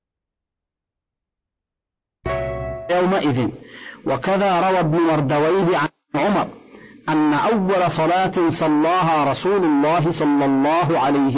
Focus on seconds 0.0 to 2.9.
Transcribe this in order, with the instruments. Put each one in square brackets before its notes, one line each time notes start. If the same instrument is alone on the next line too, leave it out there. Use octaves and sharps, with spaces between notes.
[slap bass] C2 A#2 C#3 [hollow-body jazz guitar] F#4 C#5 [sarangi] E5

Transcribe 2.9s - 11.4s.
يومئذ. وكذا روى ابن مردويه عن عمر. أن أول صلاة صلاها رسول الله صلى الله عليه